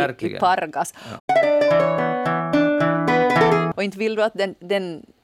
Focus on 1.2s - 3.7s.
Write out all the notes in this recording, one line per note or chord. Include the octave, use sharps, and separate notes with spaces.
F#5
E5
D4 D5
D5
E3
C#5
B3
E3
D4
E3
B3 B4
B4
E3
A4
G#4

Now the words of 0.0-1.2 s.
i Pargas. Ja.